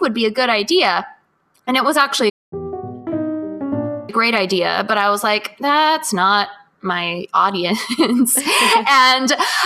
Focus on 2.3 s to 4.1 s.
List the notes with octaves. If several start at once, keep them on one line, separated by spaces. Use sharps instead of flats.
E2 G4
F#4
B2 G#3
E4
B2 D#4
G3
C#4
A#2 D4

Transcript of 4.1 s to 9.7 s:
a great idea but i was like that's not my audience. And